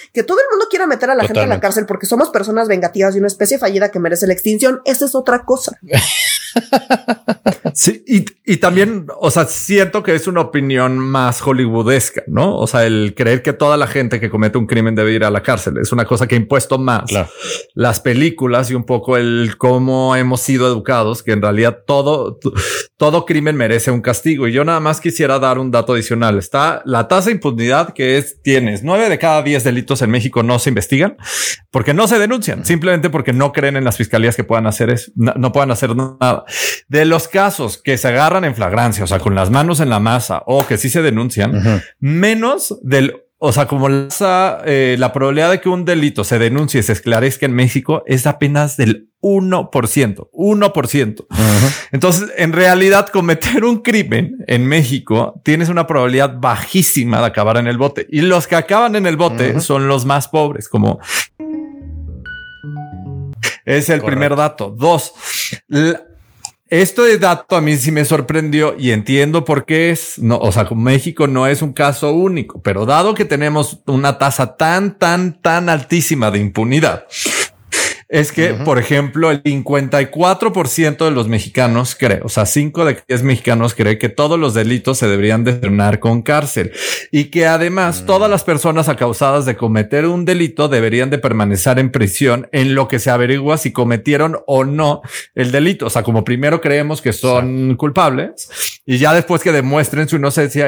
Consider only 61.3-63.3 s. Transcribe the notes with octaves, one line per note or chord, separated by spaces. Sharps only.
D#4
C#4
D#2
B1
F#6
D3
F#5
F#2
C#3